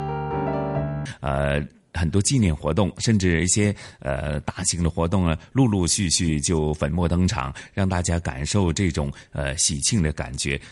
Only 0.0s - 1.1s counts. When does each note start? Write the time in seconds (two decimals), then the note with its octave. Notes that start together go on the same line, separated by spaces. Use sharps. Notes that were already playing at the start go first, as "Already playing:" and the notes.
Already playing: D2 G4
0.09 A#4
0.31 D3 G3 C#4 A#4
0.46 E5
0.53 D5
0.75 D2 E5